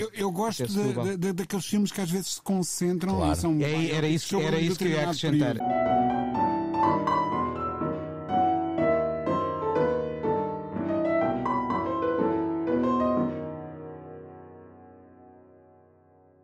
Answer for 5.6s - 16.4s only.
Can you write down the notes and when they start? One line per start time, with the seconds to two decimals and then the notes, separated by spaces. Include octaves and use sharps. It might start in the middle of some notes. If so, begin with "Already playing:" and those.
Already playing: C2 B2 F#5
5.70 E5
5.86 C2 F#5
5.89 B2
6.10 G5
6.34 G2 E3 A5
6.74 A5
6.83 G2 B5
6.86 D#3
7.07 B5
7.32 E2 B2 C6
7.56 E6
7.81 F#2 D#3
8.29 F#2 E3 F#5
8.78 D#2 D#3 E5
9.26 F#2 D#3 C5
9.62 A4
9.75 D#2 D#3 B4
10.23 G2 D#3 A4
10.72 G2 E3
10.89 D#5
11.05 E5
11.21 C2 B2 G5
11.45 B5
11.70 F#2 E3 B5
11.86 C5
12.02 B4
12.18 F#2 E3 A4
12.67 E2 B2 B4
12.83 C5
13.00 D#5
13.16 F#2 D#3